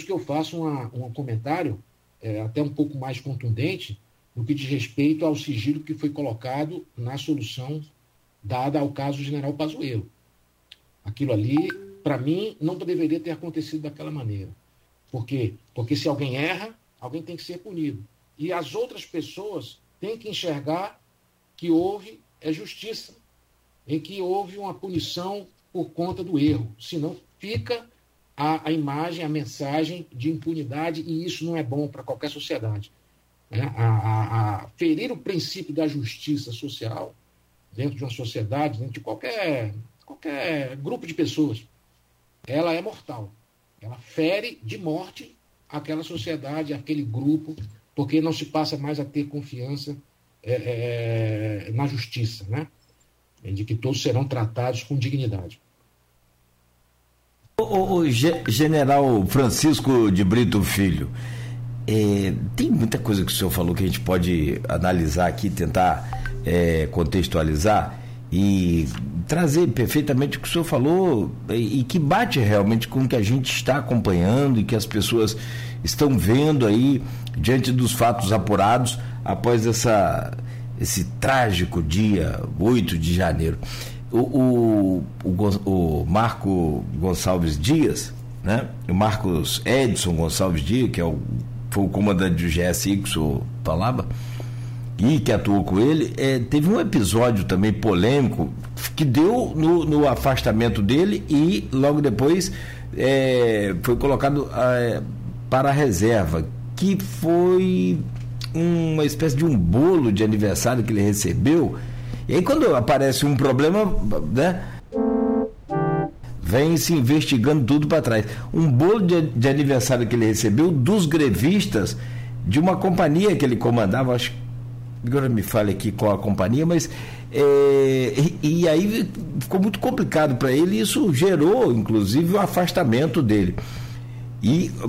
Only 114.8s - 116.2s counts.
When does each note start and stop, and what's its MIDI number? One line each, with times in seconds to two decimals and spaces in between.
114.94 115.42 57
114.94 115.42 58
114.94 115.42 60
115.71 116.03 50
115.71 116.03 52
115.71 116.03 62
115.71 116.03 67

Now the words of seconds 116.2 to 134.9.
vem se investigando tudo para trás. Um bolo de, de, aniversário que ele recebeu dos grevistas de uma companhia que ele comandava, acho agora me fale aqui qual a companhia, mas é, e, e, aí ficou muito complicado para ele isso gerou, inclusive, o afastamento dele e